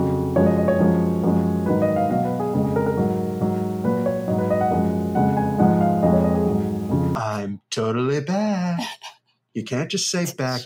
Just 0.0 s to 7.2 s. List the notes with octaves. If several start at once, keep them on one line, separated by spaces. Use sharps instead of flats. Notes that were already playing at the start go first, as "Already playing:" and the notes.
Already playing: F2 C#3 F#3 F#4
F#2 F3 G#3 C#5
D#5
D#5
C#5
F#2 F3 G#3
F#2 F3 G#3
G#2 D#3 F#3 B4
D#5
F5
B2 F#3 F5
B4
G#4
F2 C#3 G#3 G#4
G#4
A#4
A#4
G#2 F#3
G#2 F#3
A#2 F#3 B4
C#5
G#2 F#3 D#5
B4
D#5
F#5
F#2 F3 G#3
F2 C#3 G#3 F#5
G#5
G#2 F3 G#3 F#5
F5
F2 F3 G#3 D#5
C#5
D#5
G#4
G#2 F#3
F2 C#3 F3